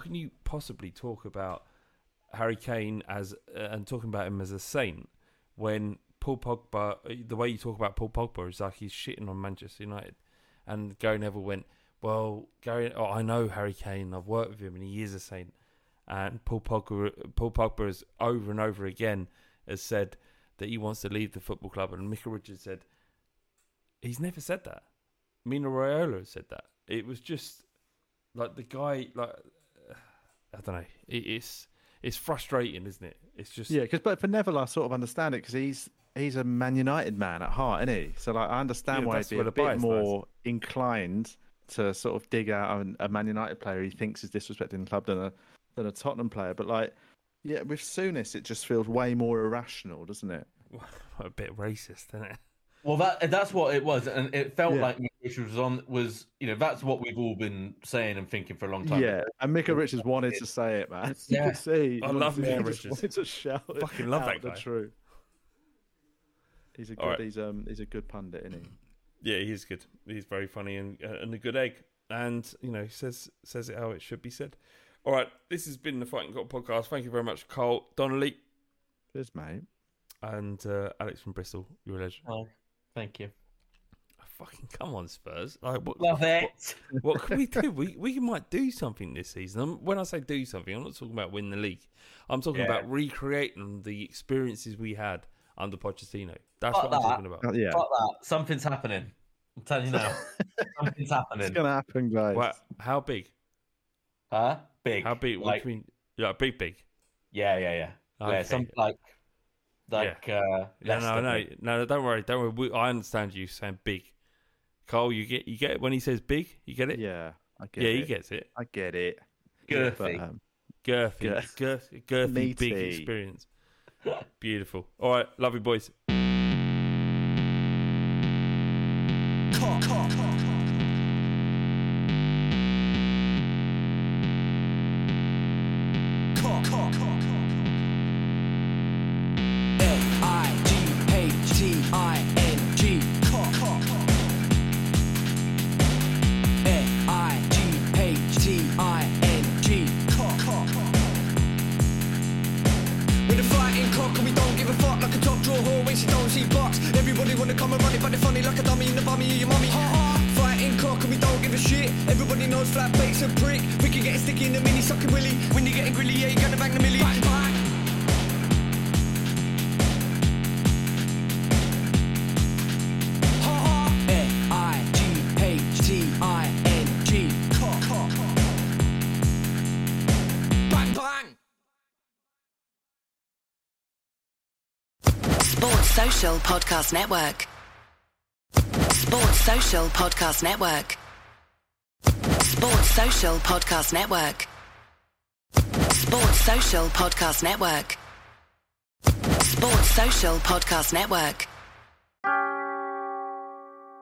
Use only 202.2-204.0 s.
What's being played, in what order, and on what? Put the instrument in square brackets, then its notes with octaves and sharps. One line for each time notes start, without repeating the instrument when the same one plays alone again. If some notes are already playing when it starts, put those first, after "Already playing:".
[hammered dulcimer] C#4 G4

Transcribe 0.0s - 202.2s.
can you possibly talk about Harry Kane as uh, and talking about him as a saint when Paul Pogba, the way you talk about Paul Pogba is like he's shitting on Manchester United." And Gary Neville went, "Well, Gary, oh, I know Harry Kane. I've worked with him, and he is a saint." And Paul Pogba, Paul Pogba has over and over again has said that he wants to leave the football club, and Michael Richards said he's never said that. Mino has said that. It was just like the guy, like I don't know. It, it's it's frustrating, isn't it? It's just Yeah, because but for Neville, I sort of understand it because he's he's a Man United man at heart, isn't he? So like, I understand Yeah, why he'd be a bit more inclined to sort of dig out a, a Man United player he thinks is disrespecting the club than a than a Tottenham player. But like, yeah, with Souness, it just feels way more irrational, doesn't it? a bit racist, isn't it? Well, that that's what it was, and it felt Yeah. like Richards was on was you know that's what we've all been saying and thinking for a long time. Yeah, and Micah Richards wanted to say it, man. You Yeah. could see. I love wanted- Micah Richards. Wanted to shout it Fucking love out that the guy. truth. He's a good. All right. He's um. He's a good pundit, isn't he? Yeah, he's good. He's very funny and uh, and a good egg. And you know, he says says it how it should be said. All right, this has been the Fighting Cock podcast. Thank you very much, Carl Donnelly Cheers, mate. and uh, Alex from Bristol. You're a legend. Oh, thank you. Fucking come on, Spurs! Like, what, Love it. what can we do? We we might do something this season. Um, When I say do something, I'm not talking about win the league. I'm talking Yeah. about recreating the experiences we had under Pochettino. That's Fuck what I'm talking about. Uh, yeah, Fuck that. Something's happening. I'm telling you now. Something's happening. it's gonna happen, guys. Wow, how big? Huh? Big. How big? What Like, do you mean? Yeah, big, big. yeah, yeah, yeah. Yeah, Okay. some like, like, uh, No, no, no, big. no, no. Don't worry, don't worry. We, I understand you saying big. Cole. you get you get it when he says big. You get it. Yeah, I get yeah, it. he gets it. I get it. Girthy. But, um, Girthy, Girth. girth, girthy, big experience. Beautiful. All right, love you, boys. Podcast Network. Sports Social Podcast Network. Sports Social Podcast Network. Sports Social Podcast Network. Sports Social Podcast Network.